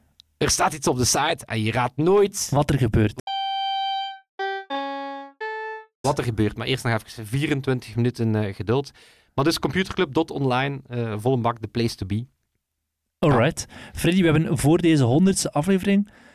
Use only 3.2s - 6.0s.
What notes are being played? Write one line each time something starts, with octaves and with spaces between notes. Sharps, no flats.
G5
G4
C#4
A4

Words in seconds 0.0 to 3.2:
er staat iets op de site en je raadt nooit wat er gebeurt.